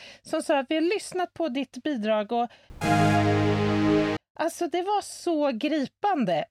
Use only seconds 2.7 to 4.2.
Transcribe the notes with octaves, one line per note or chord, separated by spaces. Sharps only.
G#2 D#3 G#3 F5 G#5